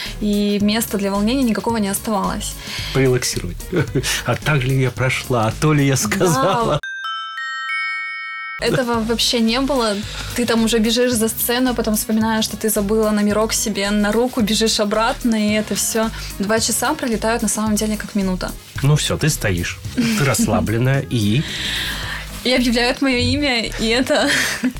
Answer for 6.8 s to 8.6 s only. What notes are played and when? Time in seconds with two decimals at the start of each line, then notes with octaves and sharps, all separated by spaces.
6.83 G6
7.04 E6
7.37 A#6
7.69 C#7